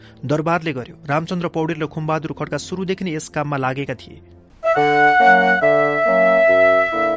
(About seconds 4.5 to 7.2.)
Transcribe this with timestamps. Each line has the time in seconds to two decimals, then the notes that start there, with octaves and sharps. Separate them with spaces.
4.65 E5
4.76 D3 F#5
5.19 F#3 A#3 C#4
5.62 D3 E5
6.05 F#3 A#3 C#4
6.48 F#2
6.90 D3 A#3 E4